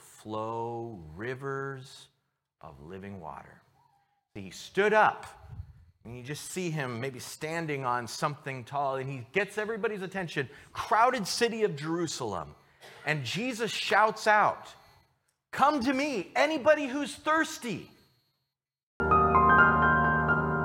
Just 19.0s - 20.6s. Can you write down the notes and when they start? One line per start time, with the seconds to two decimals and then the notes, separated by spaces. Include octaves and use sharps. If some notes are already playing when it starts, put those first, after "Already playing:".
Already playing: D#2 F6
19.11 D#6
19.35 C6
19.49 G6
19.58 F6
19.82 G6
20.04 G6
20.29 F6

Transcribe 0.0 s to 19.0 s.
flow rivers of living water. He stood up, and you just see him maybe standing on something tall, and he gets everybody's attention. Crowded city of Jerusalem. And Jesus shouts out, Come to me, anybody who's thirsty.